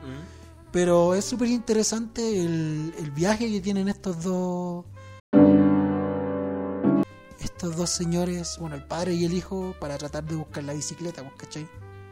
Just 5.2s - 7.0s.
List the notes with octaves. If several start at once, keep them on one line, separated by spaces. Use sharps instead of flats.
F#2 D3 G3 B3 D4
D3 G3 C#4 E4